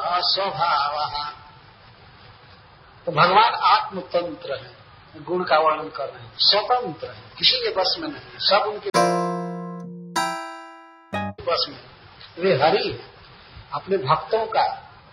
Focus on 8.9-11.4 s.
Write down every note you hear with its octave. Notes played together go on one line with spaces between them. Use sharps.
F3 E4 F4 A#4 C5 D5
E4 G5 A#5
G2 D#5 G#5